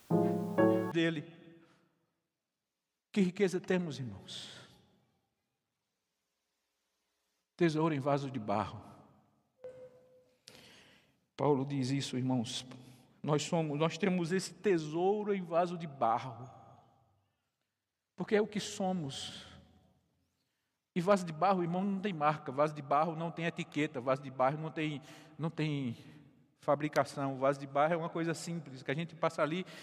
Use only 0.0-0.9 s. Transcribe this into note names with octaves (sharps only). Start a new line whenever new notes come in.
A2 F3 G#3
A2 F#3 A3 C#5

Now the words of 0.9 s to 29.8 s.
dele. Que riqueza temos, irmãos. Tesouro em vaso de barro. Paulo diz isso, irmãos. Nós somos, nós temos esse tesouro em vaso de barro. Porque é o que somos. E vaso de barro, irmão, não tem marca, vaso de barro não tem etiqueta, vaso de barro não tem, não tem fabricação. vaso de barro é uma coisa simples, que a gente passa ali